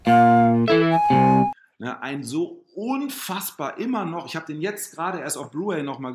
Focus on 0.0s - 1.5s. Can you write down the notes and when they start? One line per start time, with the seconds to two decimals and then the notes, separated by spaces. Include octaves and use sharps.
0.07 A#2 F5
0.68 E3 E4 A4 E5
0.91 G#5
1.10 C2 G#2 C3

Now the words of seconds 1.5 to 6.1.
Ne, ein so unfassbar immer noch, ich habe den jetzt gerade erst auf Blu-ray nochmal